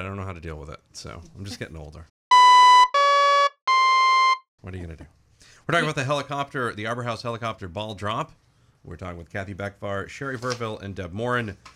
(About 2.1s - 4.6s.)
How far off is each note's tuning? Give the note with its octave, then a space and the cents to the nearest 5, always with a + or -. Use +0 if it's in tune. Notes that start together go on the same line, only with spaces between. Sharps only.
B5 +15
C#5 +40
C6 +5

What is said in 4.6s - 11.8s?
What are you going to do? We're talking about the helicopter, the Arbor House helicopter ball drop. We're talking with Kathy Becvar, Sheri Verville, and Deb Morin.